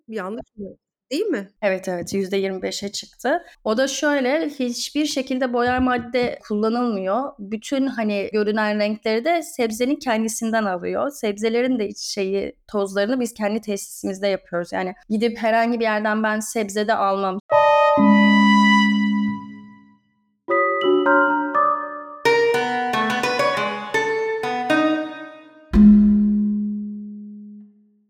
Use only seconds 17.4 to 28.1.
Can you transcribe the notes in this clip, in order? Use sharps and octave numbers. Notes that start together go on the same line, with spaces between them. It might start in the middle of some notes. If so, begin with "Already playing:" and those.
D5 D#5 A5 B5
G#3 C#4 B5
F4 G4 C#5 D#6 B6
D4 F#4 E6 F#7
D4 C#5 A#5 C6 F6 G6
D4 A#5
D5 D6 D#6 A6
A#4
B3
A3
B3
B4
C#5
G#3
A4
B3
D#4
G#3 F4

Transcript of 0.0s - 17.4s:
Yanlış mı? Değil mi? Evet evet %25'e çıktı. O da şöyle hiçbir şekilde boyar madde kullanılmıyor. Bütün hani görünen renkleri de sebzenin kendisinden alıyor. Sebzelerin de iç şeyi tozlarını biz kendi tesisimizde yapıyoruz. Yani gidip herhangi bir yerden ben sebzede almam.